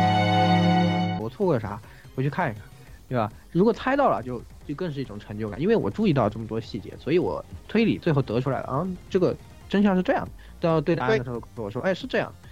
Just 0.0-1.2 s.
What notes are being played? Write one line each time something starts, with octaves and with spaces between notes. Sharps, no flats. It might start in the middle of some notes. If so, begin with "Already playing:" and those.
Already playing: G#2 F3 F#5